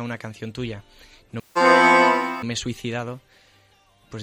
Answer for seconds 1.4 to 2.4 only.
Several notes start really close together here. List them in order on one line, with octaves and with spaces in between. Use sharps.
F3 C4 B3 E4